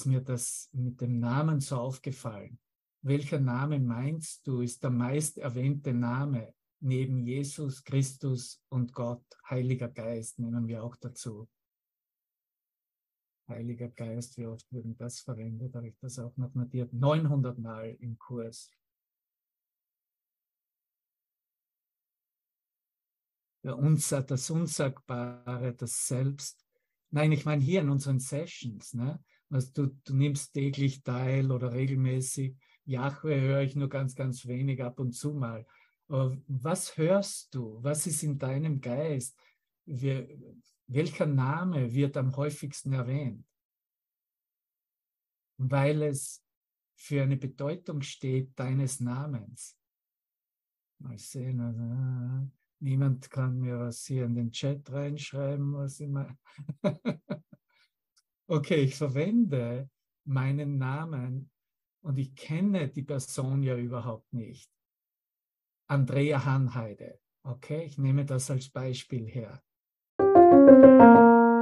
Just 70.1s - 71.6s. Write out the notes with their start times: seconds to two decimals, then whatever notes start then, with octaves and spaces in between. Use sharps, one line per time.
70.19 G4
70.35 F4
70.51 C#4
70.67 C4
70.83 C4
70.99 A#3
71.15 A#3